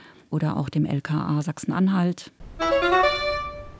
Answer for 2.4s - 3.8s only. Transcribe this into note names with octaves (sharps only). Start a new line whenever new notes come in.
E4
C#5
F4
F#4
D5